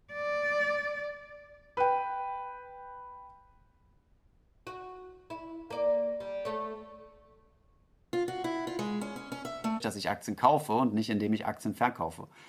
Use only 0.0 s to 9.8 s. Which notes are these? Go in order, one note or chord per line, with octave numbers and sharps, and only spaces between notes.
D5
B4 G5
F#4
E4
A#3 D5
G3
A3 C#5
F4
F#4
E4
F4
G#3
C#4
C#4
C#4
E5
A3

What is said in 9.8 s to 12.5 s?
dass ich Aktien kaufe und nicht indem ich Aktien verkaufe.